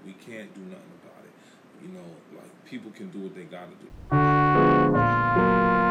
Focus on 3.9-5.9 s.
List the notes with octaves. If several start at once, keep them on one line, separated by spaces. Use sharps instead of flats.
D3 F#4
F3 G#3 B3 D4
A#2 F4
F#3 A#3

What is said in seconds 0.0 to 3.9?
We can't do nothing about it. You know, like people can do what they gotta do.